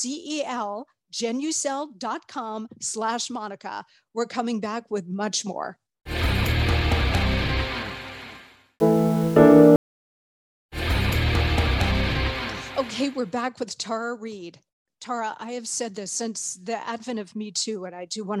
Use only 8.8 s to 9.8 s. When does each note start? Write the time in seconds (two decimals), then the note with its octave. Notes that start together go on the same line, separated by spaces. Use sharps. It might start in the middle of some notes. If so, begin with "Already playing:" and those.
Already playing: E3 A3 E4 A4
9.36 E3 A#3 D4 A4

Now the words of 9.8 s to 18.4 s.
Okay, we're back with Tara Reade. Tara, I have said this since the advent of Me Too, and I do want